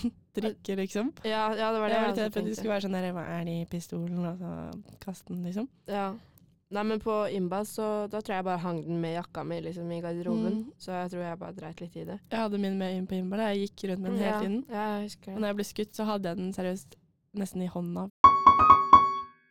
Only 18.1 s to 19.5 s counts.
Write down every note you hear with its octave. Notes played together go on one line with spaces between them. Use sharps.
C#6
C#6
D#6
C#6
C#6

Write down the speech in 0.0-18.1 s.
drikke, liksom. ja, ja det var det Jeg jeg tenkte. også redd for at de tenkte. skulle være sånn der Hva er det i pistolen? Og så kaste den, liksom. Ja. Nei, men på Imba, så da tror jeg bare hang den med jakka mi liksom i garderoben. Mm. Så jeg tror jeg bare dreit litt i det. Jeg hadde min med inn på innball. Jeg gikk rundt med den hele tiden. Ja, jeg husker det. Og når jeg ble skutt, så hadde jeg den seriøst nesten i hånda.